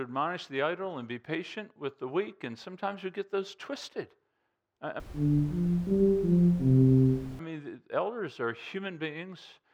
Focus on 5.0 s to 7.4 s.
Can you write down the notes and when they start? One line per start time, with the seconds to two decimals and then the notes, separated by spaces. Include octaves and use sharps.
5.15 D3
5.51 F3
5.87 G3
6.23 F3
6.60 C3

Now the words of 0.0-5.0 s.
admonish the idle and be patient with the weak, and sometimes we get those twisted. I